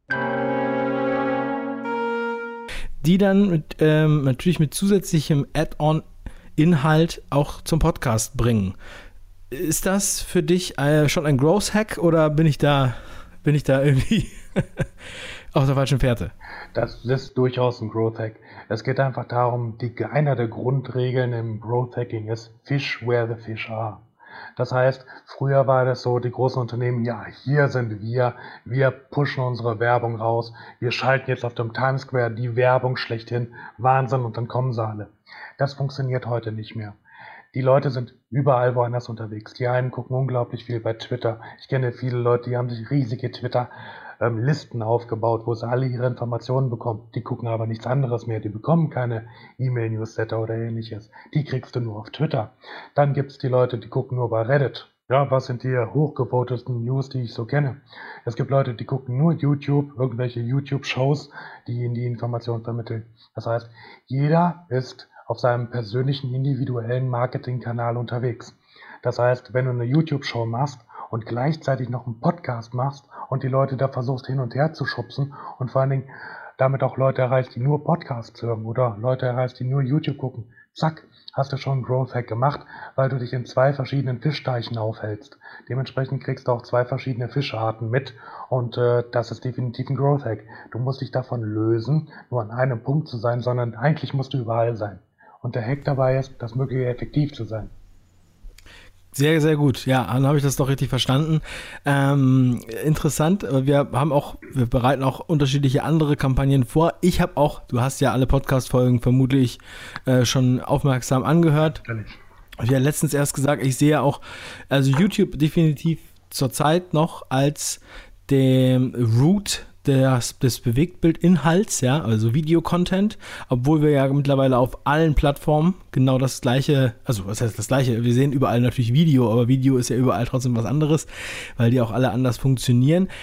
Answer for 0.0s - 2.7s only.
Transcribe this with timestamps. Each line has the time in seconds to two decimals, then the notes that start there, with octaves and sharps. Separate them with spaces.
0.11 C3 A#3 C4 C#4 B5 G6
1.85 A#4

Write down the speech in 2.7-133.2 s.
die dann mit, ähm, natürlich mit zusätzlichem Add-on-Inhalt auch zum Podcast bringen. Ist das für dich äh, schon ein Growth-Hack oder bin ich da, bin ich da irgendwie auf der falschen Fährte? Das ist durchaus ein Growth Hack. Es geht einfach darum, die, einer der Grundregeln im Growth Hacking ist Fish where the fish are. Das heißt, früher war das so, die großen Unternehmen, ja, hier sind wir, wir pushen unsere Werbung raus, wir schalten jetzt auf dem Times Square die Werbung schlechthin, Wahnsinn, und dann kommen sie alle. Das funktioniert heute nicht mehr. Die Leute sind überall woanders unterwegs. Die einen gucken unglaublich viel bei Twitter. Ich kenne viele Leute, die haben sich riesige Twitter ähm, Listen aufgebaut, wo sie alle ihre Informationen bekommen. Die gucken aber nichts anderes mehr. Die bekommen keine E-Mail-Newsletter oder ähnliches. Die kriegst du nur auf Twitter. Dann gibt es die Leute, die gucken nur bei Reddit. Ja, was sind die hochgevotesten News, die ich so kenne? Es gibt Leute, die gucken nur YouTube, irgendwelche YouTube-Shows, die ihnen die Informationen vermitteln. Das heißt, jeder ist auf seinem persönlichen individuellen Marketingkanal unterwegs. Das heißt, wenn du eine YouTube-Show machst und gleichzeitig noch einen Podcast machst und die Leute da versuchst hin und her zu schubsen und vor allen Dingen damit auch Leute erreichst, die nur Podcasts hören oder Leute erreichst, die nur YouTube gucken. Zack, hast du schon einen Growth Hack gemacht, weil du dich in zwei verschiedenen Fischteichen aufhältst. Dementsprechend kriegst du auch zwei verschiedene Fischarten mit und äh, das ist definitiv ein Growth Hack. Du musst dich davon lösen, nur an einem Punkt zu sein, sondern eigentlich musst du überall sein. Und der Hack dabei ist, das mögliche effektiv zu sein. Sehr, sehr gut. Ja, dann habe ich das doch richtig verstanden. Ähm, interessant. Wir haben auch, wir bereiten auch unterschiedliche andere Kampagnen vor. Ich habe auch, du hast ja alle Podcast-Folgen vermutlich äh, schon aufmerksam angehört. Ich habe ja letztens erst gesagt, ich sehe auch, also YouTube definitiv zurzeit noch als dem Root des, des Bewegtbildinhalts, ja, also Videocontent, obwohl wir ja mittlerweile auf allen Plattformen genau das gleiche, also was heißt das gleiche, wir sehen überall natürlich Video, aber Video ist ja überall trotzdem was anderes, weil die auch alle anders funktionieren.